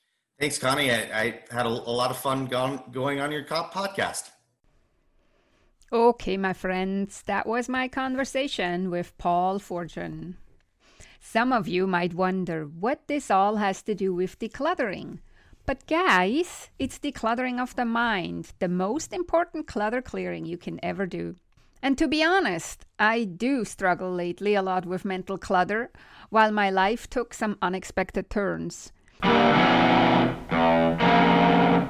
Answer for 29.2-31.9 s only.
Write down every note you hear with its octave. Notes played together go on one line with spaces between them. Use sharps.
A#2 D3 G3
B2 E3 F3 C#4
E2
F2 C#3 A#3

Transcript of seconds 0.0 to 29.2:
Thanks, Conny. I, I had a, a, lot of fun going, going on your podcast. Okay, my friends, that was my conversation with Paul Fortune. Some of you might wonder what this all has to do with decluttering. But guys, it's decluttering of the mind, the most important clutter clearing you can ever do. And to be honest, I do struggle lately a lot with mental clutter, while my life took some unexpected turns.